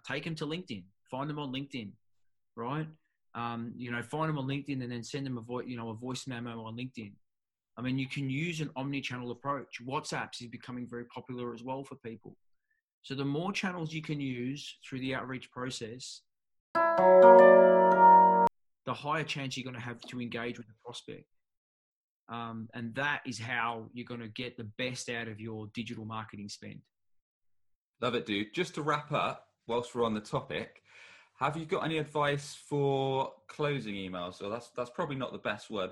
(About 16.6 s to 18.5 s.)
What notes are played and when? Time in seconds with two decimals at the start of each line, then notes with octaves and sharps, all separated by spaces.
16.75 E4
16.98 F#3
17.22 A#3
17.39 D5
17.91 A#4